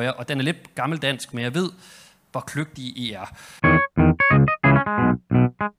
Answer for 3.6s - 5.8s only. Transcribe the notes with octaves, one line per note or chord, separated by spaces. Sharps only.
E2 D#3 C#5
E2 D#3
C#5
C#2 C#3 D#5
D#5
C#2 C#3 E3 G#4
C#4
G#3
B1 B2
B1 B2
G#3